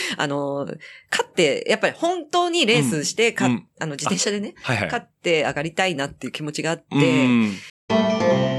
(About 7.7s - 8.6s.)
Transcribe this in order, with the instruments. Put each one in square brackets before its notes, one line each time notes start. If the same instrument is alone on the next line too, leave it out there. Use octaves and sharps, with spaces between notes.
[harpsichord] G3 [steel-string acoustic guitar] A3
[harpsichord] D5
[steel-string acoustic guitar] F3
[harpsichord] C3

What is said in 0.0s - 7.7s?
あの、勝って、やっぱり本当にレースして、かうんあの自転車でね、はいはい。勝って上がりたいなっていう気持ちがあって、うん